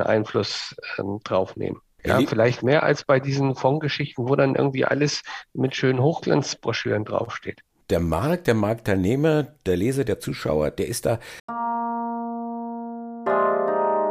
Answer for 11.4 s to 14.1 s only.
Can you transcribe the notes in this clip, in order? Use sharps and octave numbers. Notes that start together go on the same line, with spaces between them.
A#3
F3 G#3 G4 D5 E5
D#4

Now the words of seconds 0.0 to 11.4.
Einfluss ähm, drauf nehmen. Ja, vielleicht mehr als bei diesen Fondsgeschichten, wo dann irgendwie alles mit schönen Hochglanzbroschüren draufsteht der Markt, der Marktteilnehmer, der Leser, der Zuschauer, der ist da